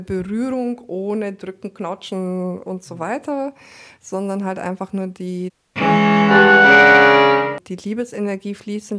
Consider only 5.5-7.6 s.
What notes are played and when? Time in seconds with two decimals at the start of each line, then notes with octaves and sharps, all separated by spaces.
5.75 E3 G#3 C#4
6.30 G2 F#5
6.64 C#3 D4 A#4